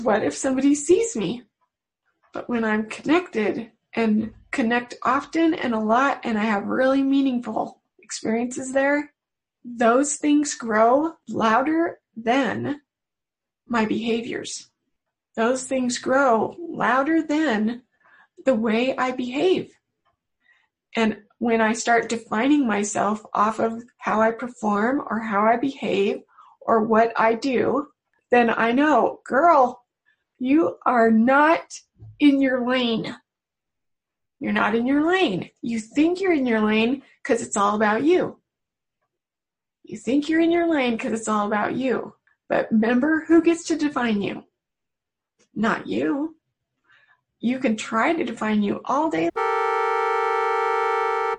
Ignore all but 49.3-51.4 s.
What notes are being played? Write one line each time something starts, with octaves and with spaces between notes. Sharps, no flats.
G4 A4 A#4